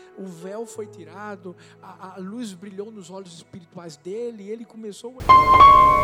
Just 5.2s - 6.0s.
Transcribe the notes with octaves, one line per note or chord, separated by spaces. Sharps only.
C6
C6
C#6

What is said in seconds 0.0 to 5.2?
o véu foi tirado, a, a, luz brilhou nos olhos espirituais dele, e ele começou